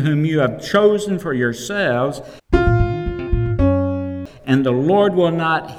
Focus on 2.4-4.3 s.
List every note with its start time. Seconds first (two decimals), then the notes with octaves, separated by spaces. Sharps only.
2.53 C3 F4
2.66 A#2
2.80 G#2
2.92 D#3
3.06 C#3
3.19 C3
3.32 A#2
3.46 G#2
3.59 F#2 C#4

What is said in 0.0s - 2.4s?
whom you have chosen for yourselves,